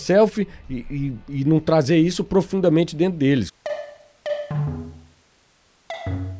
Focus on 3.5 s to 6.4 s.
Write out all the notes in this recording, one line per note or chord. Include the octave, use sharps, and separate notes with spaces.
D5
D5
D3
E2
E5
F#2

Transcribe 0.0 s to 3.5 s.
selfie e, e, e não trazer isso profundamente dentro deles.